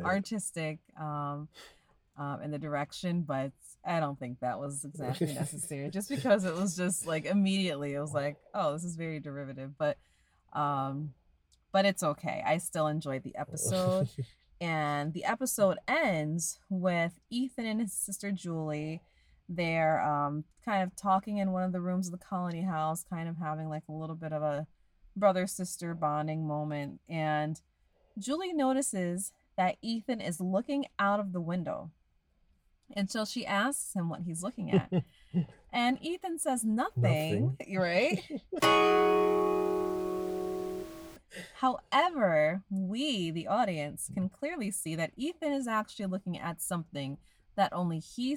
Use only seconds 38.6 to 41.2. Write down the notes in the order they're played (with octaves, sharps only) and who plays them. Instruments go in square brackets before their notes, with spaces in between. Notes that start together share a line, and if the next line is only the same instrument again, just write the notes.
[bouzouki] F#3 G#4 [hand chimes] E4 D#5 C#6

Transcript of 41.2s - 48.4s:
However, we, the audience, can clearly see that Ethan is actually looking at something that only he